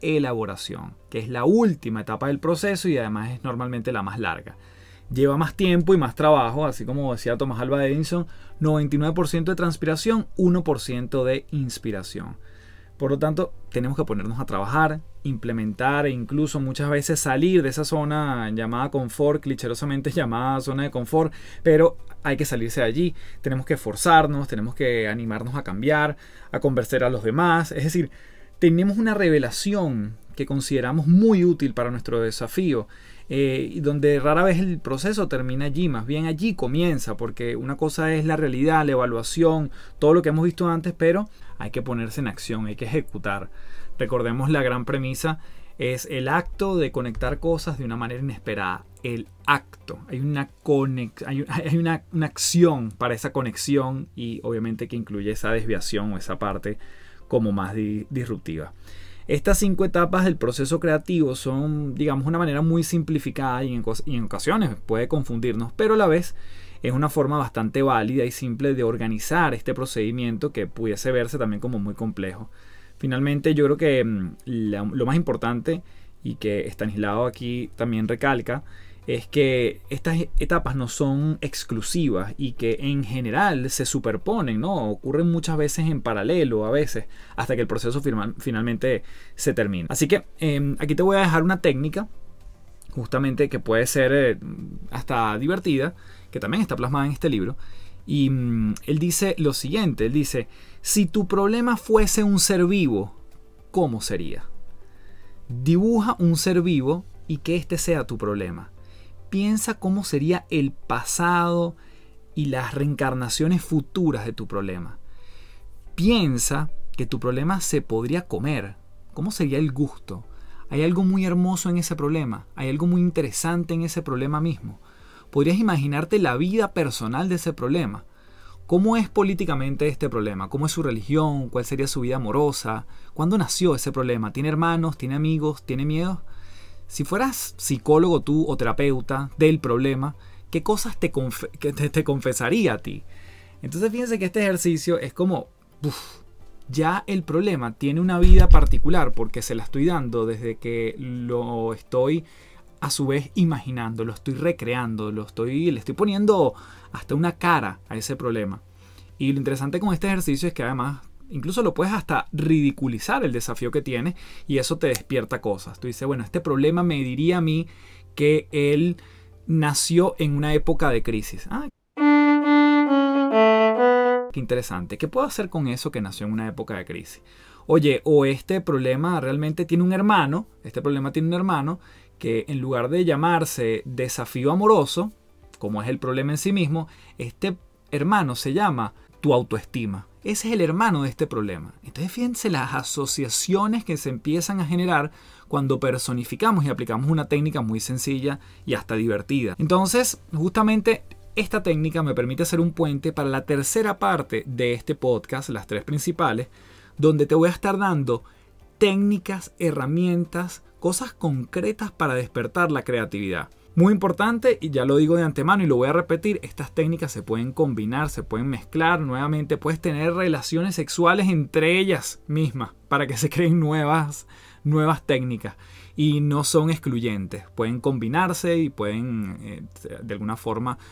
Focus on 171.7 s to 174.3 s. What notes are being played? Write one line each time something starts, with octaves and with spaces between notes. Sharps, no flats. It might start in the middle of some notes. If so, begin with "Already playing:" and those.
D4
D4
C#4
A3
B3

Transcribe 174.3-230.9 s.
qué interesante. ¿Qué puedo hacer con eso que nació en una época de crisis? Oye, o este problema realmente tiene un hermano, este problema tiene un hermano que en lugar de llamarse desafío amoroso, como es el problema en sí mismo, este hermano se llama tu autoestima. Ese es el hermano de este problema. Entonces fíjense las asociaciones que se empiezan a generar cuando personificamos y aplicamos una técnica muy sencilla y hasta divertida. Entonces, justamente esta técnica me permite hacer un puente para la tercera parte de este podcast, las tres principales, donde te voy a estar dando técnicas, herramientas, cosas concretas para despertar la creatividad. Muy importante, y ya lo digo de antemano y lo voy a repetir, estas técnicas se pueden combinar, se pueden mezclar nuevamente, puedes tener relaciones sexuales entre ellas mismas para que se creen nuevas, nuevas técnicas y no son excluyentes, pueden combinarse y pueden eh, de alguna forma